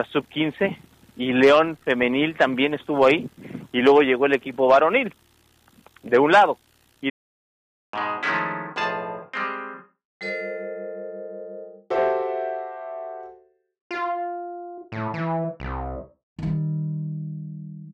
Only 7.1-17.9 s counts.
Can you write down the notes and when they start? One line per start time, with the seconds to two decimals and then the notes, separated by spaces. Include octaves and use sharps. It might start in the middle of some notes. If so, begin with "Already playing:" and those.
7.93 G#2 B2 G#3
8.23 D#3 F3 G#3 A3 C#4 E4
8.76 B1 A2 F3 G#4 A5
9.34 G3 G#3 C4
10.21 G3 F4 A4 A#4 C5 D#5
11.90 F#4 G4 A4 C5 E5
13.91 F4
14.92 A2
15.14 E3
15.60 C2
16.39 D#3 G3